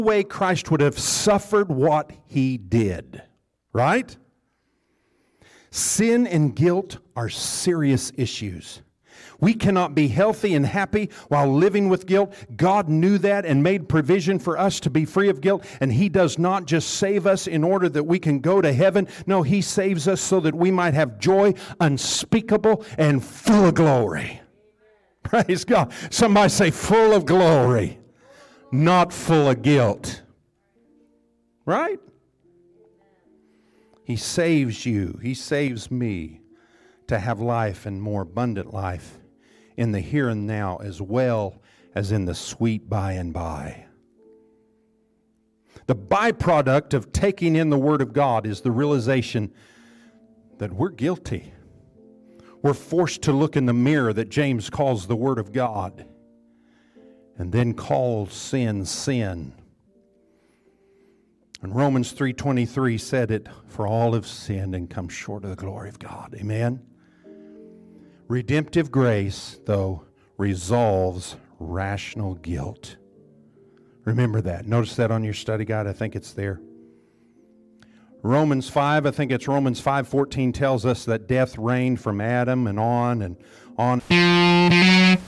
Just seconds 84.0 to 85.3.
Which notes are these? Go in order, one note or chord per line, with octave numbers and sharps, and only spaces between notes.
F3
F3
F#3